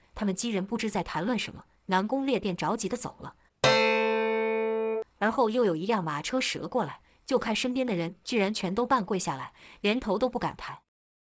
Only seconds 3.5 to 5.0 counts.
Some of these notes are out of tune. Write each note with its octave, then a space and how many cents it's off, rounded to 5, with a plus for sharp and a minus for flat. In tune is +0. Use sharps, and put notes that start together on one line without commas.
A3 +15 C5 -10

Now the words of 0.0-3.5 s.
他们几人不知在谈论什么。”南宫烈便着急地走了，